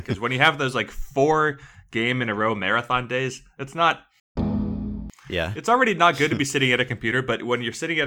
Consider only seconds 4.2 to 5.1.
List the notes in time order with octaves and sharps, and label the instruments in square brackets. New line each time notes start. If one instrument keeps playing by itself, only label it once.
[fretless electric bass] A1 G#3 [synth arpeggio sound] E2